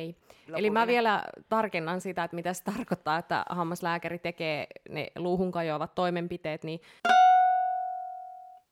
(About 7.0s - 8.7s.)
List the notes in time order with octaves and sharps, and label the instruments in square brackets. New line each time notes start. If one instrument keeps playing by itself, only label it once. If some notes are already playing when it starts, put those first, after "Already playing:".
[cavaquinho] F5 F#5